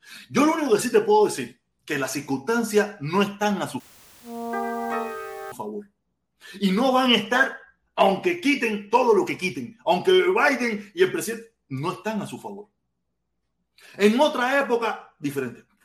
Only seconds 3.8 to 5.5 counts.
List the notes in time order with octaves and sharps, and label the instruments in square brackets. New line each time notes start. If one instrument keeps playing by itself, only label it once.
[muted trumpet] A#3
[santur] G4
A4 D#5 C#6